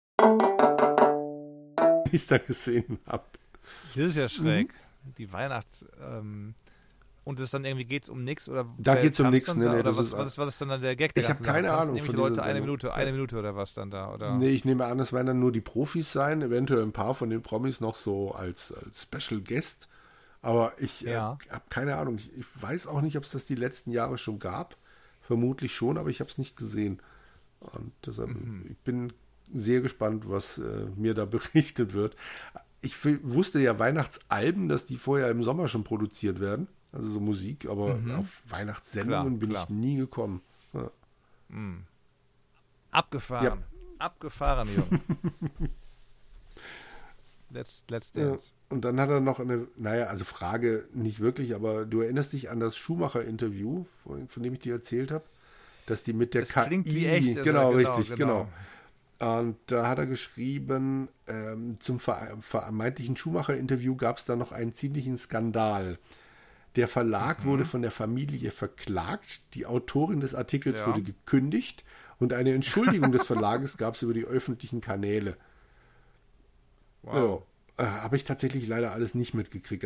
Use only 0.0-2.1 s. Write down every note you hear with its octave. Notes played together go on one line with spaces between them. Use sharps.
A3
G3
D3
D3
D3
E3